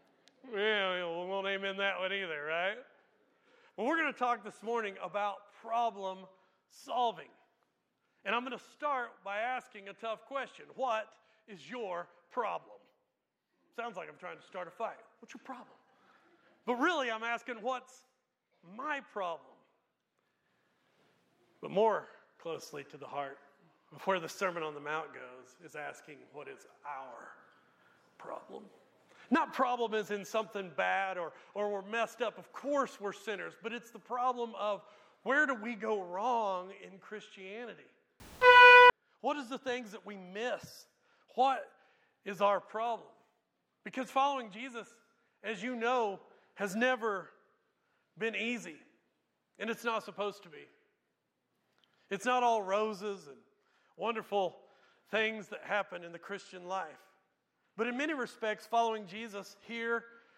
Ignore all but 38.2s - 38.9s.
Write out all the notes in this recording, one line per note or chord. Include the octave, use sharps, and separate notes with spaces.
B4